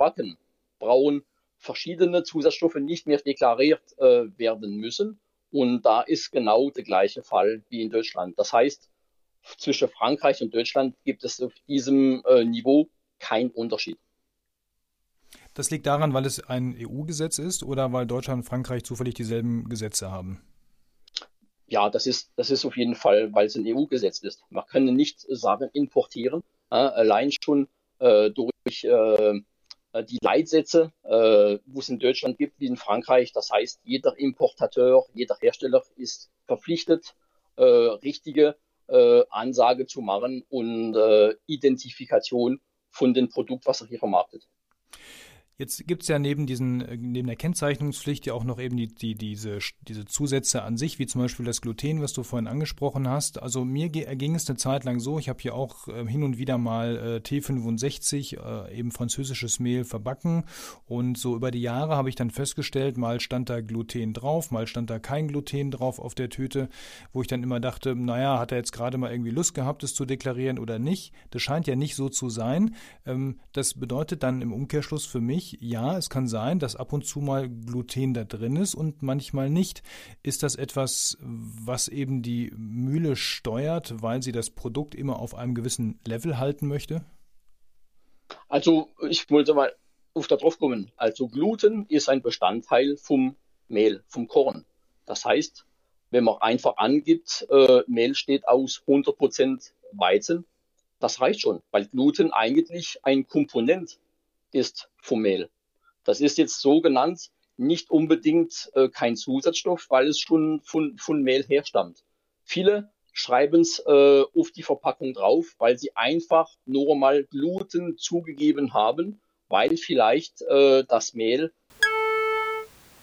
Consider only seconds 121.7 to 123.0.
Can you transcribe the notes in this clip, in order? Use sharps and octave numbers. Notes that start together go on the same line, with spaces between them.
A4 G#6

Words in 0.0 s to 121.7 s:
Backen brauchen verschiedene Zusatzstoffe nicht mehr deklariert äh, werden müssen. Und da ist genau der gleiche Fall wie in Deutschland. Das heißt, zwischen Frankreich und Deutschland gibt es auf diesem äh, Niveau keinen Unterschied. Das liegt daran, weil es ein EU-Gesetz ist oder weil Deutschland und Frankreich zufällig dieselben Gesetze haben? Ja, das ist, das ist auf jeden Fall, weil es ein EU-Gesetz ist. Man kann nicht sagen importieren, äh, allein schon äh, durch äh, die Leitsätze, äh, wo es in Deutschland gibt, wie in Frankreich. Das heißt, jeder Importateur, jeder Hersteller ist verpflichtet, äh, richtige äh, Ansage zu machen und äh, Identifikation von dem Produkt, was er hier vermarktet. Jetzt gibt es ja neben diesen, äh, neben der Kennzeichnungspflicht ja auch noch eben die, die, diese, diese Zusätze an sich, wie zum Beispiel das Gluten, was du vorhin angesprochen hast. Also mir erging es eine Zeit lang so, ich habe hier auch äh, hin und wieder mal äh, T65, äh, eben französisches Mehl verbacken. Und so über die Jahre habe ich dann festgestellt, mal stand da Gluten drauf, mal stand da kein Gluten drauf auf der Tüte, wo ich dann immer dachte, naja, hat er jetzt gerade mal irgendwie Lust gehabt, es zu deklarieren oder nicht? Das scheint ja nicht so zu sein. Ähm, das bedeutet dann im Umkehrschluss für mich, ja, es kann sein, dass ab und zu mal Gluten da drin ist und manchmal nicht. Ist das etwas, was eben die Mühle steuert, weil sie das Produkt immer auf einem gewissen Level halten möchte? Also ich wollte mal auf da drauf kommen. Also Gluten ist ein Bestandteil vom Mehl, vom Korn. Das heißt, wenn man einfach angibt, äh, Mehl steht aus 100% Weizen, das reicht schon, weil Gluten eigentlich ein Komponent ist Mehl. Das ist jetzt so genannt nicht unbedingt äh, kein Zusatzstoff, weil es schon von, von Mehl herstammt. Viele schreiben es äh, auf die Verpackung drauf, weil sie einfach nur mal Gluten zugegeben haben, weil vielleicht äh, das Mehl